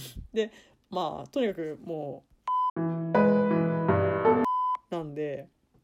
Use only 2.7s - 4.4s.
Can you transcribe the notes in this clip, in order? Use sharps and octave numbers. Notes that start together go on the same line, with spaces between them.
E3
G#3 B4
E3
G2
B3 A4